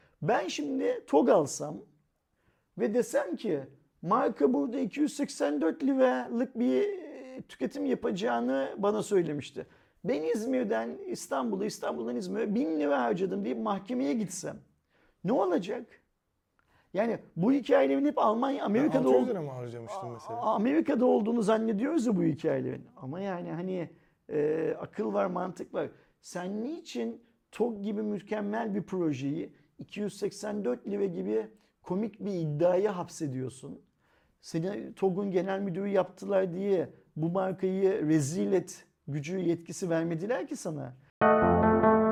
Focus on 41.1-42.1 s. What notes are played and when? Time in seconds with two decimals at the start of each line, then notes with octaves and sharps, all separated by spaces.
41.21 A3 D#5 F#5
41.42 F2
41.63 A3
41.83 A3